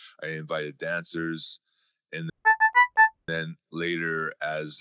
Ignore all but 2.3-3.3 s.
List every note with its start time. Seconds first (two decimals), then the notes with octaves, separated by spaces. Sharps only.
2.46 A5
2.61 A5
2.76 B5
2.98 A5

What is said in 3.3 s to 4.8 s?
then later, as